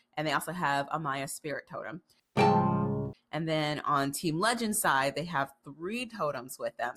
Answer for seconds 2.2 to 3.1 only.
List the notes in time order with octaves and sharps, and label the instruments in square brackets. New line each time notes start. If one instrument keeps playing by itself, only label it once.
[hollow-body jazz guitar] C#2 G5 A5 [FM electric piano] A2 G3 G#3 [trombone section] F3